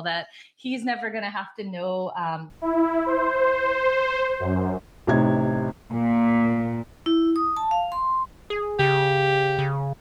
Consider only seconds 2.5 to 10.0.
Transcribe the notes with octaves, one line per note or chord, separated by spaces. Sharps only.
E4
C5
F#2
A1 C3 D#4 G#6
A#2
E4
D#6
A5
F5
C6
G#4
C#3 G4
C#3